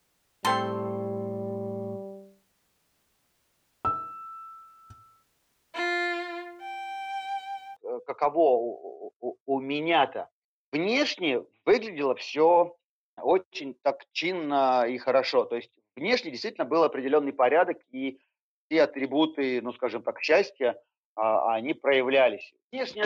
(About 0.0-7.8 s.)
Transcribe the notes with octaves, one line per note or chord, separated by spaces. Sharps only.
A2 G3 A3 C4 A4 C6
E6
F4
G5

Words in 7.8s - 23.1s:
э, каково у, у, у меня-то, внешне выглядело все очень так чинно и хорошо. То есть внешне действительно был определенный порядок, и все атрибуты, ну, скажем так, счастья, они проявлялись. Внешние